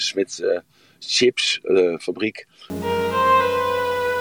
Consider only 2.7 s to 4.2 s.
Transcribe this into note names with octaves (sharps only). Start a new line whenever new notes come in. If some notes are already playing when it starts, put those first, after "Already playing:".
Already playing: F#2 F3 G#3
A#4
C5
B4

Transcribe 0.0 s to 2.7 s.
Smit chipsfabriek.